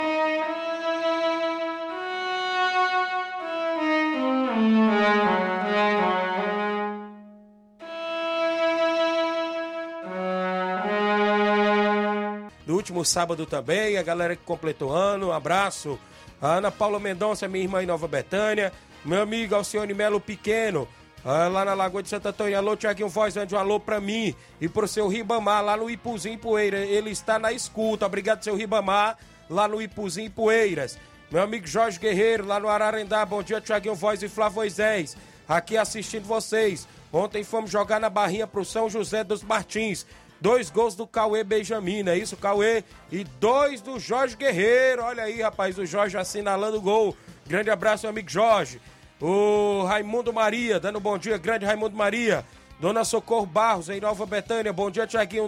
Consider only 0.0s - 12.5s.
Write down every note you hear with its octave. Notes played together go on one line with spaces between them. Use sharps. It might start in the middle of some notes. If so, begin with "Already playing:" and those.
Already playing: D#4
E4
F#4
E4
D#4
C4
A3
G#3
F#3
G#3
F#3
G#3
E4
F#3
G#3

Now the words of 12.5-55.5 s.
Do último sábado também, a galera que completou ano, um abraço. A Ana Paula Mendonça, minha irmã em Nova Betânia. Meu amigo Alcione Melo Pequeno, ah, lá na Lagoa de Santo Antônio. Alô, Tiaguinho Voz, mande um alô pra mim e pro seu Ribamar, lá no Ipuzinho Poeira. Ele está na escuta. Obrigado, seu Ribamar, lá no Ipuzinho Poeiras. Meu amigo Jorge Guerreiro, lá no Ararendá. Bom dia, Tiaguinho Voz e Flávio. Aqui assistindo vocês. Ontem fomos jogar na barrinha pro São José dos Martins. Dois gols do Cauê Benjamin, é isso, Cauê? E dois do Jorge Guerreiro. Olha aí, rapaz, o Jorge assinalando o gol. Grande abraço, meu amigo Jorge. O Raimundo Maria, dando bom dia, grande Raimundo Maria. Dona Socorro Barros, em Nova Betânia. Bom dia, Tiaguinho.